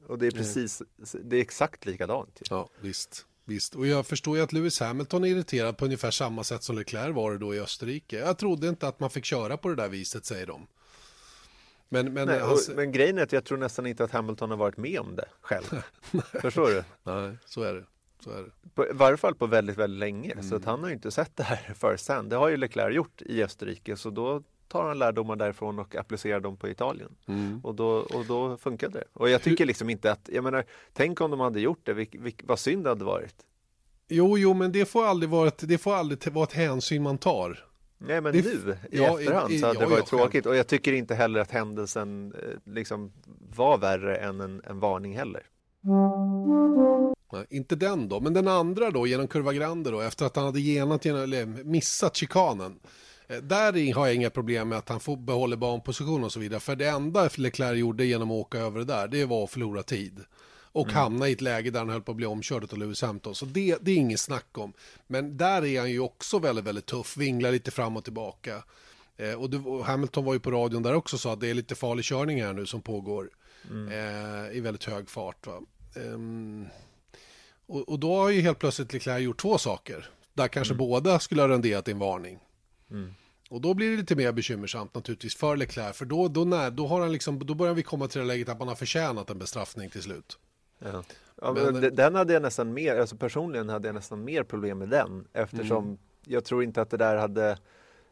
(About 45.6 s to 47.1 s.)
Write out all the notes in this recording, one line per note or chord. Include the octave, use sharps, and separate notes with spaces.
G3
D4
C4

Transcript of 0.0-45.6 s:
Och det är precis, mm. det är exakt likadant. Ja, visst. Visst, och jag förstår ju att Lewis Hamilton är irriterad på ungefär samma sätt som Leclerc var det då i Österrike. Jag trodde inte att man fick köra på det där viset, säger de. Men, men, Nej, hans... men grejen är att jag tror nästan inte att Hamilton har varit med om det själv. Förstår du? Nej, så är det. Så är det. På, I varje fall på väldigt, väldigt länge. Mm. Så att han har inte sett det här first hand. Det har ju Leclerc gjort i Österrike. Så då tar han lärdomar därifrån och applicerar dem på Italien. Mm. Och, då, och då funkade det. Och jag tycker liksom inte att, jag menar, tänk om de hade gjort det, vilk, vilk, vad synd det hade varit. Jo, jo, men det får aldrig vara ett, det får aldrig vara ett hänsyn man tar. Nej men det, nu i ja, efterhand så hade ja, det varit ja, tråkigt och jag tycker inte heller att händelsen eh, liksom var värre än en, en varning heller.